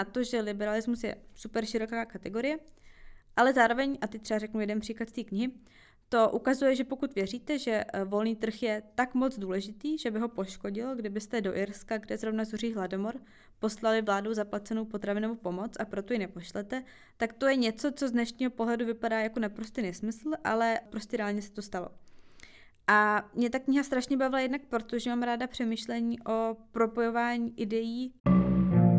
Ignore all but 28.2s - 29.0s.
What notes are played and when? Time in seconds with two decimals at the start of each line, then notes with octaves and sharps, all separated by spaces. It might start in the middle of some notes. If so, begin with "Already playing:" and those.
28.26 C2 F#3
28.71 A#2 F3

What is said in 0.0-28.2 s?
to, že liberalismus je super široká kategorie, ale zároveň, a teď třeba řeknu jeden příklad z té knihy, to ukazuje, že pokud věříte, že eh, volný trh je tak moc důležitý, že by ho poškodilo, kdybyste do Irska, kde zrovna zuří hladomor, poslali vládu zaplacenou potravinovou pomoc a proto ji nepošlete, tak to je něco, co z dnešního pohledu vypadá jako naprostý nesmysl, ale prostě reálně se to stalo. A mě ta kniha strašně bavila jednak proto, že mám ráda přemýšlení o propojování ideí